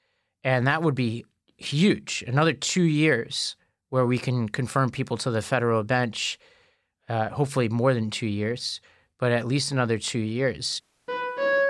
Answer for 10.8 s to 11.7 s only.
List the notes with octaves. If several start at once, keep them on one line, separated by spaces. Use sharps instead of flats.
B4
C#5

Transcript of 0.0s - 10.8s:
And that would be huge. Another two years where we can confirm people to the federal bench, uh, hopefully more than two years but at least another two years.